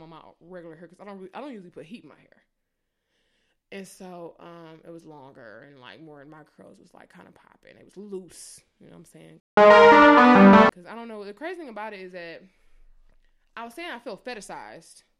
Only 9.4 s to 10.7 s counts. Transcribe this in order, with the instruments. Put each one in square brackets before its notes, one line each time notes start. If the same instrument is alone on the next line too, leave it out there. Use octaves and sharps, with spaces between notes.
[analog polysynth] G#3
A#4
D4
B3
G3
A3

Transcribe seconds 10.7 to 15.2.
Cuz I don't know the crazy thing about it is that I was saying I feel fetishized